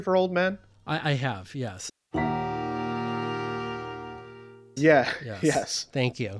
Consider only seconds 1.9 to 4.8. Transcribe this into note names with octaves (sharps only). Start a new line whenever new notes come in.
D#2 A#2 G4 A#4 E5 F#5 A#5 B6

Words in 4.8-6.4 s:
Yeah. Yes. Yes. Thank you.